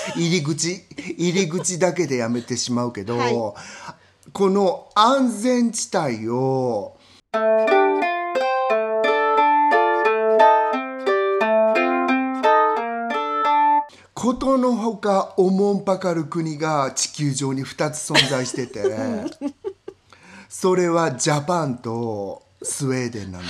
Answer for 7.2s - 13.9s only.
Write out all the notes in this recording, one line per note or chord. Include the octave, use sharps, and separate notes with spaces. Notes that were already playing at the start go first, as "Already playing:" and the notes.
A3
D4 G4
F4
C5
G5
A3
D4 A4
D4
F4 A4 D5
A3
D#4 A4 D#5
C4
G4 D5
A3
C4 F4
C4
D#4 A4 D#5
A#3
D4 A4
D4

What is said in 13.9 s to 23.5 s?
ことのほかおもんぱかる国が地球上に2つ存在してて それはジャパンとスウェーデンなのよ。